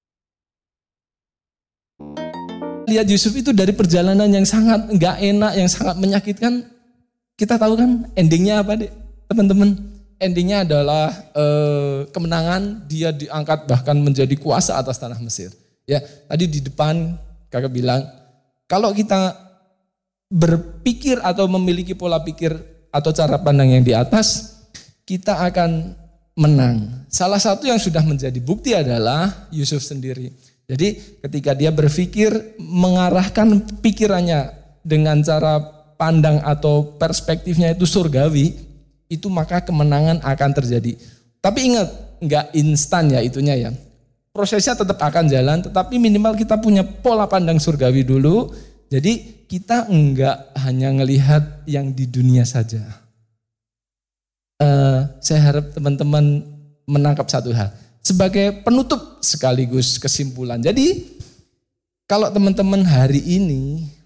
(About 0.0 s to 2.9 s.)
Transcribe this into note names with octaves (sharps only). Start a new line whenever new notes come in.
D2
E2 D#4
F2 A#5
A3 A4
D4 A#4